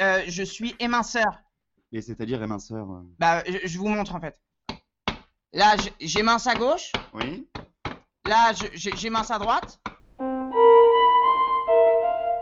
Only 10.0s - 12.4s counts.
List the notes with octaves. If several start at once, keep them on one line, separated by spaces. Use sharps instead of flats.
C4
A#4 B5
B5
C6
A#4 E5
F5